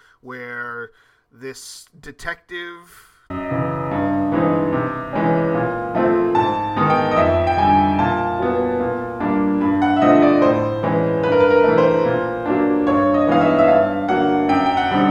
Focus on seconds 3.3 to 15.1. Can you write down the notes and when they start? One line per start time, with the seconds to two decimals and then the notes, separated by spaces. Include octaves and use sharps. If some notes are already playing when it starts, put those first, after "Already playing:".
Already playing: F#2 D#5
3.51 C#3 E3
3.91 G2
4.32 E3 G#3 C4 D#4
4.73 C3
5.13 E3 G#3 C#4
5.54 A#2
5.95 F3 A3 C4
6.35 G#2 A5
6.76 D#3 G#3 B3 D#4
6.90 G5
7.11 D#5
7.16 F2 E5
7.47 G5
7.57 D3 G3 G#5
7.99 A#2 A5
8.39 F#3 B3
8.80 A#2
9.20 G3 A#3 D4
9.61 G2 B5
9.82 F#5
9.96 E5
10.02 D3 F3 A3 C4 D#5
10.22 D5
10.42 A2 C5
10.83 E3 G#3 C#4
11.23 G2 B4
11.32 A#4
11.40 B4
11.50 A#4
11.64 E3 A3
11.78 C5
12.05 A#2
12.46 F#3 A#3 D4
12.87 G2 C#5
13.14 D#5
13.27 E3 G#3 B3 D#4 F5
13.41 E5
13.58 E5
13.68 G2 F5
14.08 D3 F#3 A#3 F#5
14.49 F#2 G5
14.66 G5
14.77 F#5
14.90 D3 G3 C4 D#4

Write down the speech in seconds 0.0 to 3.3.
where this detective